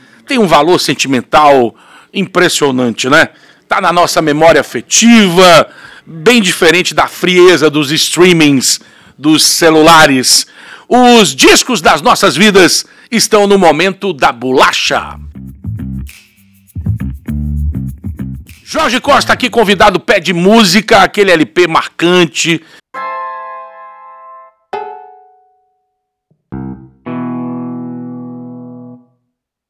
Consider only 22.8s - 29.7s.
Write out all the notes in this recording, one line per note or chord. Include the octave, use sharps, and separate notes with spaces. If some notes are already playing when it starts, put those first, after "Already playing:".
C5 E5 G#5 A5
G#4 A4 F#5
C2
B2 E3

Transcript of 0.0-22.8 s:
tem um valor sentimental impressionante, né? Tá na nossa memória afetiva, bem diferente da frieza dos streamings, dos celulares. Os discos das nossas vidas estão no momento da bolacha. Jorge Costa aqui, convidado, pede música, aquele LP marcante